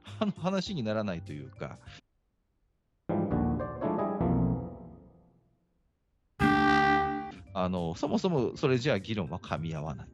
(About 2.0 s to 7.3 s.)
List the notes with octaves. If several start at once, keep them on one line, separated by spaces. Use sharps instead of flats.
G#2 E3 F3 G3
A#1 D#2 D3 F#4
C5 D5
F3 G#3 A3 D4 E4 C#5
G3 E4 G#4 D#5
B1 F2 E3 F3 A#3
D2 A3 D4 G4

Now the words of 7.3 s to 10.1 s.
あの、そもそもそれじゃあ議論は噛み合わない。